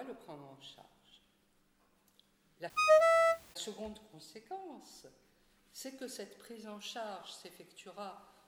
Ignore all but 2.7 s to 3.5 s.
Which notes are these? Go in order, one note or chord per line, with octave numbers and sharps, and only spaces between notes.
D#6
D#5
E5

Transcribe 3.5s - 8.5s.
seconde conséquence, c'est que cette prise en charge s'effectuera